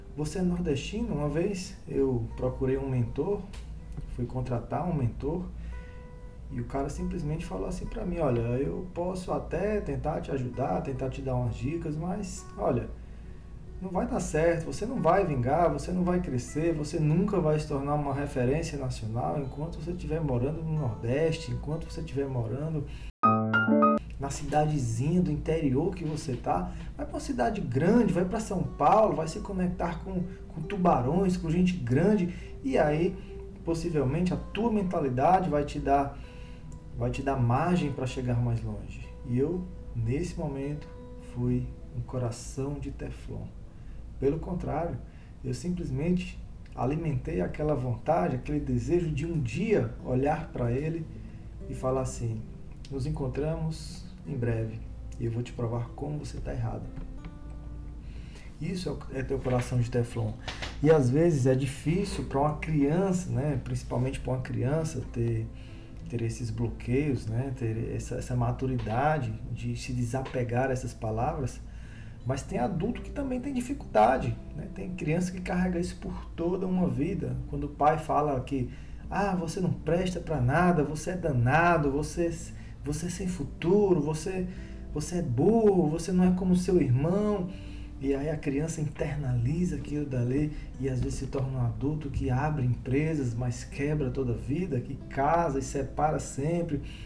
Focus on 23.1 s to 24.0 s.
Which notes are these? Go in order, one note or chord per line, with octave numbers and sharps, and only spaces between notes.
A2 D#6
F6
A3 D4
D#6